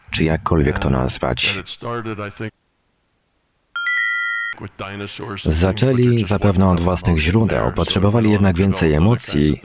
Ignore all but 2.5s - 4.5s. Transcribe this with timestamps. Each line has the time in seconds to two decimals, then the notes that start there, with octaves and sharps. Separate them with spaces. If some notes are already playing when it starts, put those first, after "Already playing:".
3.76 F6
3.87 B6
3.97 A#6